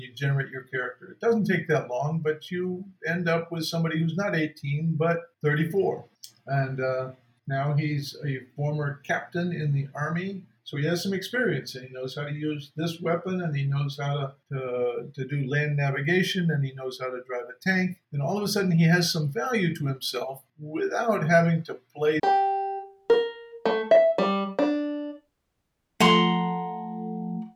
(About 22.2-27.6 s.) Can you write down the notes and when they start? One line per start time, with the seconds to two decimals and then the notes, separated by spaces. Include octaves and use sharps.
22.23 G4
23.10 A#4
23.65 A3
23.91 E5
24.18 G3
24.59 D4
26.00 F3 A3 F#5 A#5 C6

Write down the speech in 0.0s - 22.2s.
you generate your character. It doesn't take that long, but you end up with somebody who's not 18 but 34, and uh, now he's a former captain in the army. So he has some experience and he knows how to use this weapon and he knows how to, to, to do land navigation and he knows how to drive a tank. And all of a sudden he has some value to himself without having to play